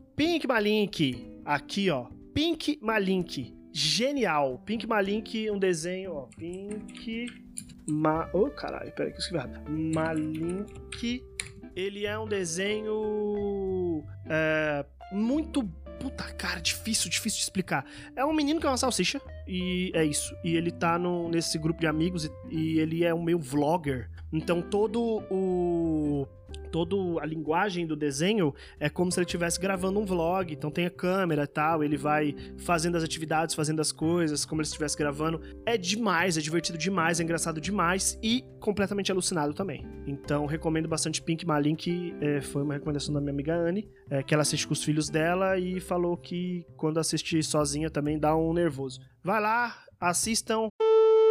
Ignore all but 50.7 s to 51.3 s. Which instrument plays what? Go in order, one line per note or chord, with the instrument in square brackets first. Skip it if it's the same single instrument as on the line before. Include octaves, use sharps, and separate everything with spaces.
[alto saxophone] A4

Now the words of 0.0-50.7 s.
Pink Malink, aqui ó. Pink Malink. Genial. Pink Malink, um desenho, ó. Pink. Ma... Oh, caralho, peraí que eu escrevi errado. Malink. Ele é um desenho. É, muito Puta, cara, difícil, difícil de explicar. É um menino que é uma salsicha, e é isso. E ele tá no, nesse grupo de amigos, e, e ele é um meio vlogger. Então todo o toda a linguagem do desenho é como se ele estivesse gravando um vlog. Então tem a câmera e tal, ele vai fazendo as atividades, fazendo as coisas, como ele estivesse gravando. É demais, é divertido demais, é engraçado demais e completamente alucinado também. Então recomendo bastante Pink Malink, é, foi uma recomendação da minha amiga Anne, é, que ela assiste com os filhos dela e falou que quando assistir sozinha também dá um nervoso. Vai lá, assistam,